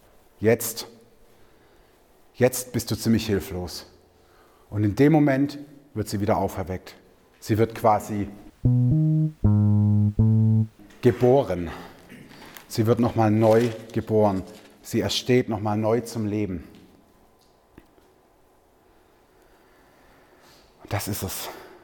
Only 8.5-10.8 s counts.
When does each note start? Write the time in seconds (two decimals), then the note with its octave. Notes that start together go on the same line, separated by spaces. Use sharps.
8.65 B2
8.91 D#3
9.44 G#2
10.19 A2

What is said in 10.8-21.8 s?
geboren. Sie wird nochmal neu geboren. Sie ersteht nochmal neu zum Leben. Und das ist es,